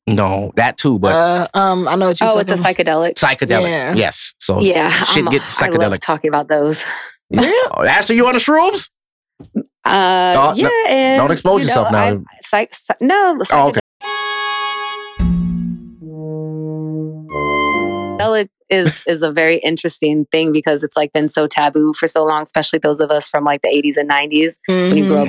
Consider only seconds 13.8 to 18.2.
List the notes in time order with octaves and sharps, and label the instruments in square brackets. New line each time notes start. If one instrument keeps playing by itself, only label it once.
[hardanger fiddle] G#4 C#6
[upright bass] F3 A#3
[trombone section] D#3
[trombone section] D2 [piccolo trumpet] C6
[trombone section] G2 F4